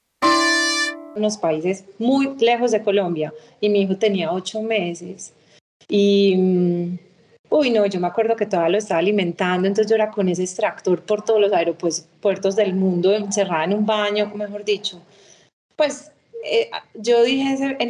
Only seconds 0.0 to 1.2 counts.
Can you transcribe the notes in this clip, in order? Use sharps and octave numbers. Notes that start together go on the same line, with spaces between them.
D4 E4 D5 G5 C6